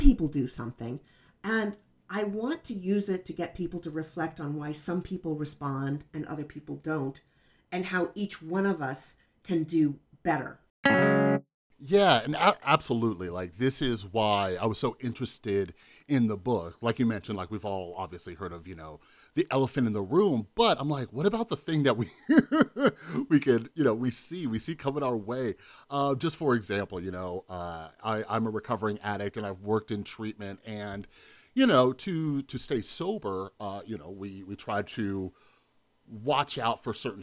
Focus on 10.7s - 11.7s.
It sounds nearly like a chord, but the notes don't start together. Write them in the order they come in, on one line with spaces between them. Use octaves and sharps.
C#4 A2 F#3 C#3 G#3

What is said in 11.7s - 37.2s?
Yeah, and a- absolutely. Like this is why I was so interested in the book. Like you mentioned, like we've all obviously heard of, you know, the elephant in the room, but I'm like, what about the thing that we we could, you know, we see, we see coming our way. Uh, just for example, you know, uh, I, I'm a recovering addict and I've worked in treatment, and you know, to to stay sober, uh, you know, we we try to watch out for certain